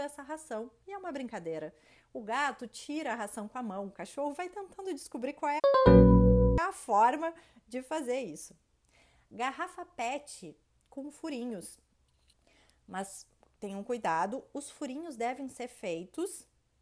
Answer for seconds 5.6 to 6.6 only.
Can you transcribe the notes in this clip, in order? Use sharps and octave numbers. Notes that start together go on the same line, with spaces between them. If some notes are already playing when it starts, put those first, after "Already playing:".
C#5
C5
A#1 A#2 F#3 A#3 C#4 B4